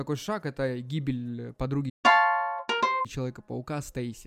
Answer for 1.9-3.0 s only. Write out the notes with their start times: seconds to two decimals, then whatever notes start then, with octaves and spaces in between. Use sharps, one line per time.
2.05 C#5 F5 A5 C6
2.69 A#4
2.82 C5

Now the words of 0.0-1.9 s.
такой шаг это гибель подруги